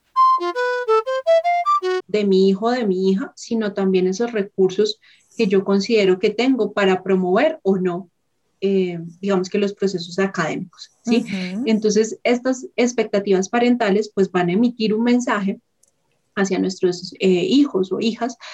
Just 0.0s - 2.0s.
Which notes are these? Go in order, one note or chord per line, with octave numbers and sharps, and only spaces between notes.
C6
F4
B4
A4
C5
E5
F5
D6
F#4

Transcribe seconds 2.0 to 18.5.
de mi hijo o de mi hija, sino también esos recursos que yo considero que tengo para promover o no, eh, digamos que los procesos académicos. ¿sí? Entonces, estas expectativas parentales pues van a emitir un mensaje hacia nuestros eh, hijos o hijas,